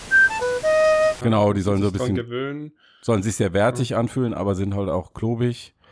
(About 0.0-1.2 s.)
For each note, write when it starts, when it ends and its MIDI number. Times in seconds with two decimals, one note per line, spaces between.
0.11 0.28 91
0.29 0.38 81
0.40 0.57 71
0.63 1.09 75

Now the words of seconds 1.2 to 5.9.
Genau, die sollen Sich so ein bisschen- gewöhnen. Sollen sich sehr wertig anfühlen, aber sind halt auch klobig.